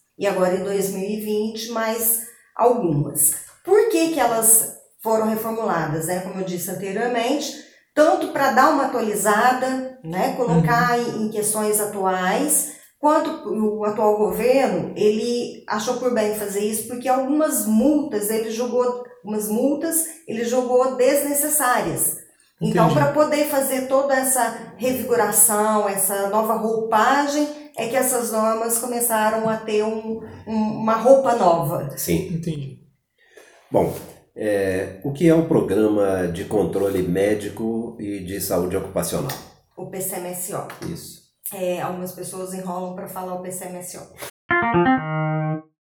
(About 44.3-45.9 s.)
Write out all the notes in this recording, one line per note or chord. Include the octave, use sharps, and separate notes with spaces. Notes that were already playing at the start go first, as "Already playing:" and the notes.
F4
A#3
F3
C4
D#3